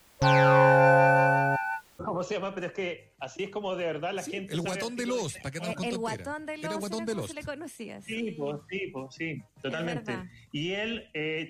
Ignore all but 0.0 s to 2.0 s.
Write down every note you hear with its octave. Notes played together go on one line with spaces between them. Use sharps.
C#3 C5 G5 A5 F#6